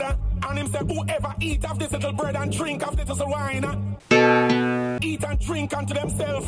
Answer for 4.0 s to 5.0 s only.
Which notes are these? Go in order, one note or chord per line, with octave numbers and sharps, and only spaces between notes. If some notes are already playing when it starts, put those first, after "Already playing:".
B2 A4
B3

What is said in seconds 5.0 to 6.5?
eat and drink unto themselves.